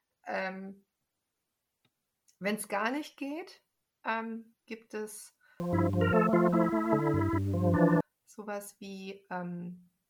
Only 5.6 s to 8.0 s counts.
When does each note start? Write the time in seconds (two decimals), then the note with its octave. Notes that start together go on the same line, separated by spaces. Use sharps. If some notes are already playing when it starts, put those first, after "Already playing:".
Already playing: F3
5.73 G2 E4
5.93 F3
6.01 A#4
6.13 A3 A4
6.33 F3 F4
6.53 A3 E4
6.72 A3
6.93 D3
7.14 G2
7.33 G2
7.54 F3
7.73 E3 D4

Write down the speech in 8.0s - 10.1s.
sowas wie ähm,